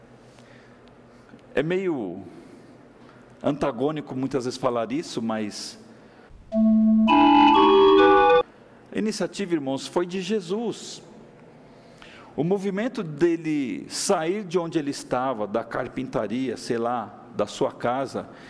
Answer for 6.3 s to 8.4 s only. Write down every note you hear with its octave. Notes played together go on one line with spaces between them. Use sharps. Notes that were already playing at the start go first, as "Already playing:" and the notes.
A3
D4 E4 G#5 A5 B5
D#4 G4 C#6
B4 G#5 D6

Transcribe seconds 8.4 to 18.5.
a iniciativa, irmãos, foi de Jesus. O movimento dele sair de onde ele estava, da carpintaria, sei lá, da sua casa,